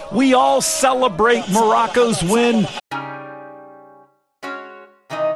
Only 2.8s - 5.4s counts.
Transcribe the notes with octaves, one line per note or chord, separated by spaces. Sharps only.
C#3 G3 C#4 D#4 G#5
G#3 C#4 F#4 C#5
C3 D#3 E3 D#4 D#5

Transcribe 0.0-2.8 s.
We all celebrate Morocco's win,